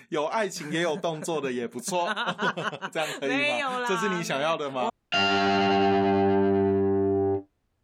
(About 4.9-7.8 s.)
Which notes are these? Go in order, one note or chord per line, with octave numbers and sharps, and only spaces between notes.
G2 F5